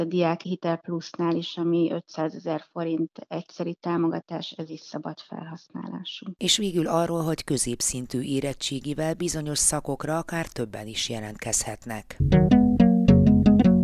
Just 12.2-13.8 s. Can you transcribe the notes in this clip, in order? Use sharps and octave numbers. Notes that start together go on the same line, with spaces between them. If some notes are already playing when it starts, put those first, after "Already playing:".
Already playing: F1 D#2 C#3
D#3 F#3
G#3 B3
F#3 A#3
F#1 F2 C#3 F#3 A#3
G#3 B3
G#3 B3
B3
F#3 A#3